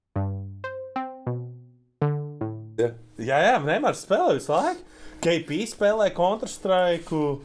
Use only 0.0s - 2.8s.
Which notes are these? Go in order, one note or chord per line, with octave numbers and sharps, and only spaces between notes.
G2
C5
C4
B2
D3
A2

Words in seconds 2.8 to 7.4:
Ja? Jā, jā, Neimārs spēlē visu laiku. KP spēlē Counter-Strike.